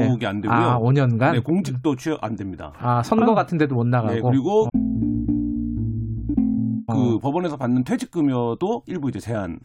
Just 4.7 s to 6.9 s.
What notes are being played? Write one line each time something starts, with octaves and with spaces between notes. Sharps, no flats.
A#1 A3 C4
A2
A#3 D4
A#1
A#3 D4
A#1
A#1
A2
A#1
A#1
D4
A#2 A3 C4
A#2